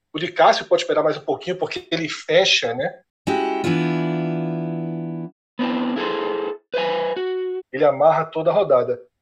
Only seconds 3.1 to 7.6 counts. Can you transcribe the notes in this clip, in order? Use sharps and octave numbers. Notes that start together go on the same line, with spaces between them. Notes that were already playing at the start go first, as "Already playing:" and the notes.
G#3 C#4 E4 F#4 G4
E3 B3 D4 E4 F4
B3 C4 D4 E4
E4 G#4 A4 C5
B4 C5 E5 G#5
F#4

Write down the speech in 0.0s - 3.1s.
O de Cássio pode esperar mais um pouquinho, porque ele fecha, né?